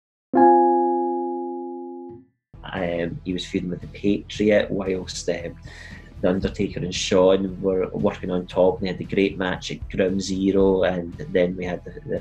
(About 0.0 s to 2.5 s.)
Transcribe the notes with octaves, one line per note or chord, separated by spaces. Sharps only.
C4 F4 G#5